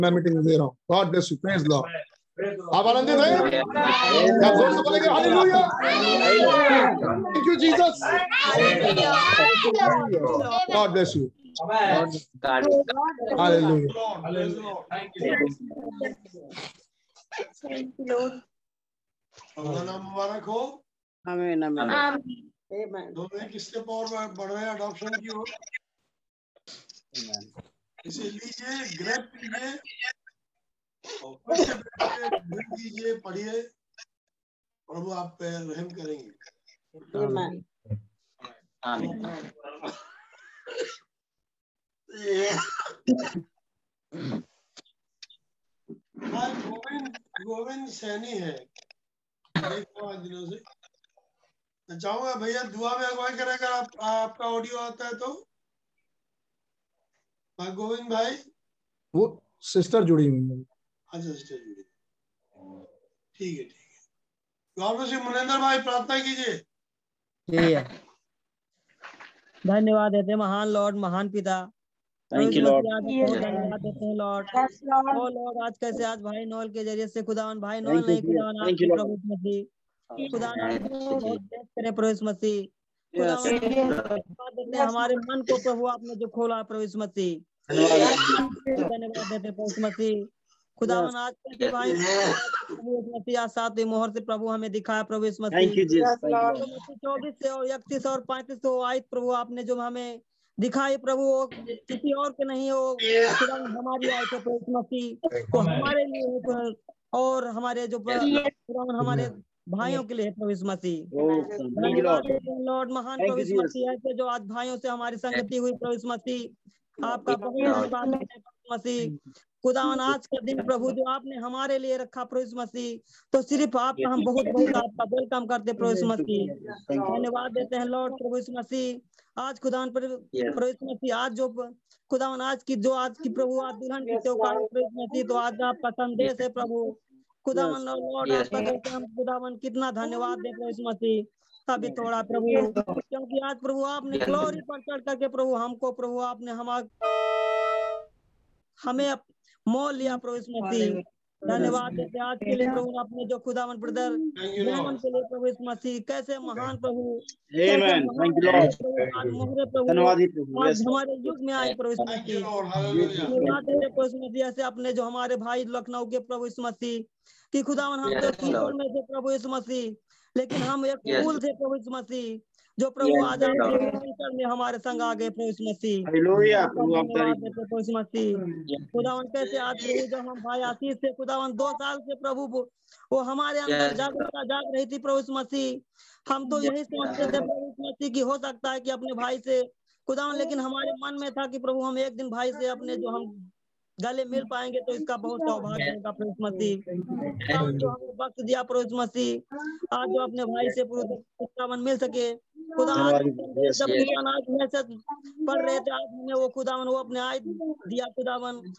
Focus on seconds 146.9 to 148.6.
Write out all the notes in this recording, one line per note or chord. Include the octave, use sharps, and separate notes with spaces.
A4 D#5 E5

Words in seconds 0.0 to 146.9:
मैं मीटिंग दे रहा हूँ. God bless you. Praise Lord. आप आनंदित हैं? क्या जोर से बोलेंगे Hallelujah. Thank you, Jesus. God bless you. God. Hallelujah. मुबारक हो। आमीन आमीन। आमीन। दोनों एक स्टेप बढ़ रहे हैं अडॉप्शन की ओर। इसे लीजिए ग्रैब कीजिए और कीजिए पढ़िए प्रभु आप पे रहम करेंगे। आमीन। गोविंद गोविंद सैनी है। चाहूँगा भैया दुआ में अगुवाई करेगा आप, आपका ऑडियो आता है तो गोविंद भाई वो सिस्टर जुड़ी हुई है अच्छा सिस्टर जुड़ी ठीक है ठीक है गौर में श्री मुनेन्द्र भाई प्रार्थना कीजिए जी धन्यवाद देते महान लॉर्ड महान पिता। धन्यवाद देते हैं लॉर्ड ओ लॉर्ड आज कैसे आज भाई नोल के ज़रिए से खुदावन भाई नोल नहीं खुदावन आपके. प्रभु मसीह। खुदा बहुत करे प्रभु मसीह। खुदावन हमारे मन को प्रभु आपने जो खोला प्रभु मसीह। धन्यवाद देते प्रभु मसीह। खुदावन आज कैसे भाई प्रभु मसीह सातवीं मोहर से प्रभु हमें दिखाया प्रभु मसीह। यू थैंक यू चौबीस से और इकतीस और पैंतीस तो आयत प्रभु आपने जो हमें दिखाई प्रभु वो किसी और के नहीं हो हमारी आए थे प्रभु मसीह तो हमारे लिए है और हमारे जो हमारे भाइयों के लिए प्रभु मसीह। लॉर्ड लॉर्ड महान प्रभु मसीह है जो आज भाइयों से हमारी संगति हुई प्रभु मसीह। आपका बहुत मसीह। खुदावन आज का दिन प्रभु जो आपने हमारे लिए रखा यीशु मसीह तो सिर्फ़ आपका हम बहुत बहुत आपका वेलकम करते यीशु मसीह। धन्यवाद देते हैं लॉर्ड प्रभु मसीह। आज खुदावन पर मसीह आज जो खुदावन आज की जो आज की प्रभु आज दुल्हन की त्योहार यीशु मसीह तो आज आपका संदेश है प्रभु। खुदावन लॉर्ड आपका हम खुदावन कितना धन्यवाद दे यीशु मसीह। अभी थोड़ा प्रभु क्योंकि आज प्रभु आपने ग्लोरी पर चढ़ करके प्रभु हमको प्रभु आपने हम